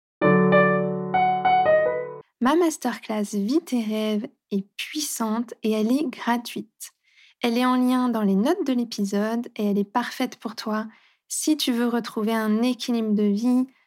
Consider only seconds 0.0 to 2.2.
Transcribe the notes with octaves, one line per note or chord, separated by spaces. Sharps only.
D3 F#3 D5
D5
F#5
F#5
D#5
B4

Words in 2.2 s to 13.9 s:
ma masterclass Vie tes rêves est puissante et elle est gratuite. Elle est en lien dans les notes de l'épisode et elle est parfaite pour toi si tu veux retrouver un équilibre de vie,